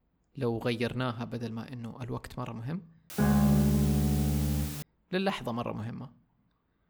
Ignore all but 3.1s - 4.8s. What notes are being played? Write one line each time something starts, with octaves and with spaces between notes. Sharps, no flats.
D2 G#3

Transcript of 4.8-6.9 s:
للحظة مرة مهمة.